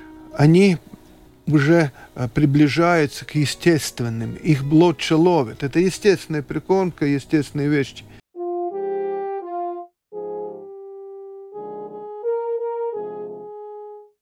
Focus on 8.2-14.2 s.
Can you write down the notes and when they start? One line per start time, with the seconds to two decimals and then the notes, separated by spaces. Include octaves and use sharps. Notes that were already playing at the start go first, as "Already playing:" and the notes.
8.36 F4
8.71 G#2 F3 G#3 G4
9.42 F4
10.12 G#2 F3 G#3 G#4
10.48 G4
11.53 D#2 D3 F3 G#3 G#4
11.89 G#4
12.24 A#4
12.59 A#4
12.94 D2 C3 F3 G#3 G#4
13.29 G#4